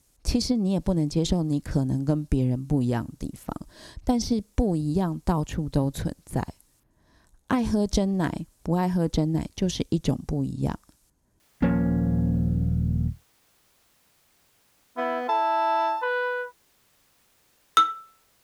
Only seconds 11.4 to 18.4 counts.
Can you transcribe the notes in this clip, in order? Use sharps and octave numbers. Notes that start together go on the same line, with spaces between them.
D#1 F3 A#3 C#4
B3 E4
E4 A5
B4
E6